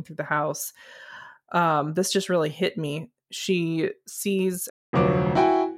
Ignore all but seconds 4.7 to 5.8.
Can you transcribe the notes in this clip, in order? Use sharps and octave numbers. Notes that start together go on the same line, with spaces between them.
F1 D2 F3 F#3 D6
E4 F#4 G5 G#5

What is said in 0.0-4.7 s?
through the house, um this just really hit me. She sees